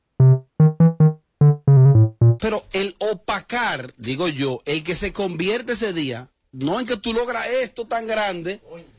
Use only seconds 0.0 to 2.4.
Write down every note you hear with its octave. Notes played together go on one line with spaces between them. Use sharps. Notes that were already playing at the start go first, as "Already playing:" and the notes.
C3
D#3
E3
D#3
D3
C#3
C3
C#3
A2
A#2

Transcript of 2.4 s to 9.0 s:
Pero el opacar, digo yo, el que se convierte ese día, no en que tú logras esto tan grande,